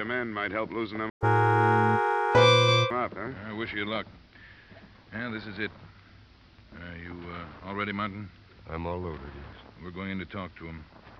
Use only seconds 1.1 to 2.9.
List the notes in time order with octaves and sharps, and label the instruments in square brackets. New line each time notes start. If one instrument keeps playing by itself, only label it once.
[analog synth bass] A2 [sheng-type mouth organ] F#4 G#4 A#4
[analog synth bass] A#2 [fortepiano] B4 [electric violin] C5 D6